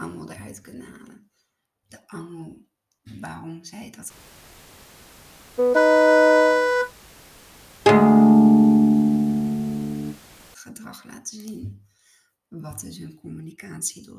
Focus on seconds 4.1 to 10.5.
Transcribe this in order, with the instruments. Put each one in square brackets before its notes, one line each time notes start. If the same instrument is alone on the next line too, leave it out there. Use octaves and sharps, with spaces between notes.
[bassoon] B3
[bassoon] D#4 [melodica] B4
[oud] D2 G#3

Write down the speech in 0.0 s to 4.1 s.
angel eruit kunnen halen, de angel waarom zij dat